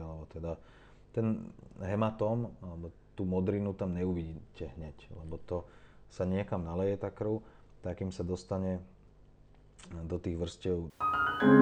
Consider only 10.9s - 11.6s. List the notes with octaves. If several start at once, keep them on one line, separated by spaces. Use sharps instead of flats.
D#6
F6
F#6
C#3 G#3 C4 G#6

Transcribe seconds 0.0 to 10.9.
alebo teda ten hematóm, alebo tú modrinu tam neuvidíte hneď, lebo to sa niekam naleje tá krv tak kým sa dostane do tých vrstev.